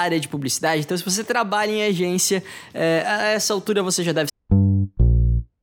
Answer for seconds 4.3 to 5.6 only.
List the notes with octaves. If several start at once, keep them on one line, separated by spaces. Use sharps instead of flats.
G2
A#1